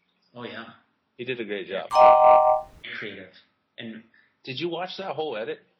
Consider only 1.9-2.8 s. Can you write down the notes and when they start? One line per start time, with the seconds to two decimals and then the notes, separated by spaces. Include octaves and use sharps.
1.91 D#5 F#5 G5 A#5 C6 D6